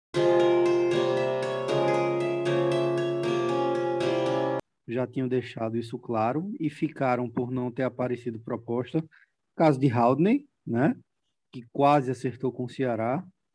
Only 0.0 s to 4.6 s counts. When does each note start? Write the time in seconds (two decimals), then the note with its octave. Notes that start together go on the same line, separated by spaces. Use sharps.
0.14 C3 F3 G#3 F4
0.39 A#4
0.66 C5
0.91 C3 G3 A#3 C#5
1.17 E5
1.42 C#5
1.68 C#3 F3 G#3 A#4
1.88 G#4
1.94 A#4
2.20 E5
2.45 C#3 F3 A#3 C#5
2.71 E5
2.97 C#5
3.23 C3 F3 A#3
3.49 C#4
3.75 C#4
4.00 C3 G3 A#3 E4
4.26 C#4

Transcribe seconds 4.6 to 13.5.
já tinham deixado isso claro e ficaram por não ter aparecido proposta. Caso de Haldney, né? Que quase acertou com o Ceará